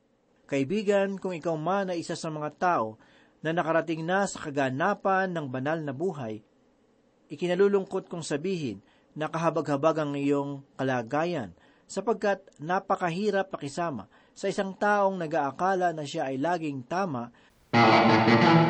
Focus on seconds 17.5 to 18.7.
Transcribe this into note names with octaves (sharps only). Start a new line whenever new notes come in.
A#2
A2
A#2
A2
A#2
F3
E3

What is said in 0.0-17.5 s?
Kaibigan, kung ikaw man ay isa sa mga tao na nakarating na sa kaganapan ng banal na buhay, ikinalulungkot kong sabihin na kahabag-habag ang iyong kalagayan sapagkat napakahirap pakisama sa isang taong nag-aakala na siya ay laging tama